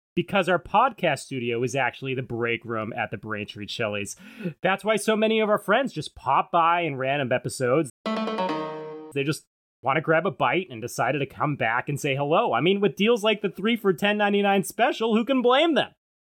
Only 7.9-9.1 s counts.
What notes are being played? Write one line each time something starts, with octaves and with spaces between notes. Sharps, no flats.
A3
A3
A3
F#3
D#3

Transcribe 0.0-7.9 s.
because our podcast studio is actually the break room at the Braintree Chili's. That's why so many of our friends just pop by in random episodes.